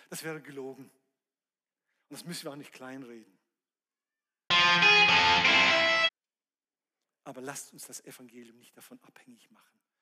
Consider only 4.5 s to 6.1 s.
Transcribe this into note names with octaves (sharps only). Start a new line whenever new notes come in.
F3
G#4
F3 A4
C4 E4
E5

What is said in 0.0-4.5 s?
Das wäre gelogen. Und das müssen wir auch nicht kleinreden.